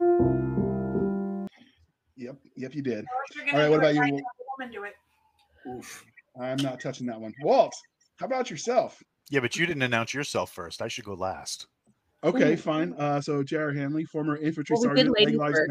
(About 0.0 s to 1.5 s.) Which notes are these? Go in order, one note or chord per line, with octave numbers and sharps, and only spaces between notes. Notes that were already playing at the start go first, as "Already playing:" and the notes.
Already playing: F4
C2
G3
G3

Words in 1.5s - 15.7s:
Yep, yep, you did. if you're All gonna right, do what about you? right, have a woman do it. Oof. I'm not touching that one. Walt, how about yourself? Yeah, but you didn't announce yourself first. I should go last. Okay, Ooh. fine. Uh, so J.R. Hanley, former infantry Well, sergeant, Leg Lives first.